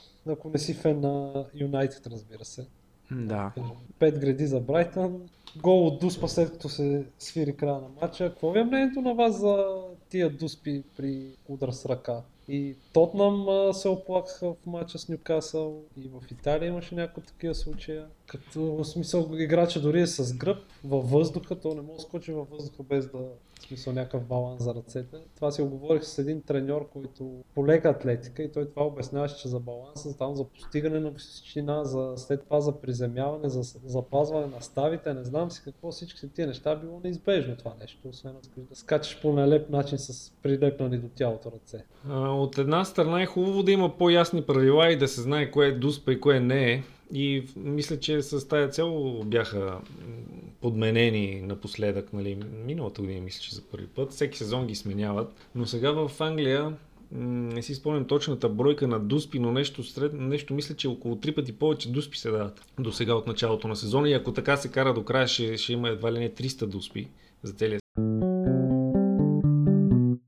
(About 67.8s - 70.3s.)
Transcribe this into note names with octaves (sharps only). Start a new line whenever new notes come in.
A2
F#3
C3
C4
G3
D3
D3
G3
B2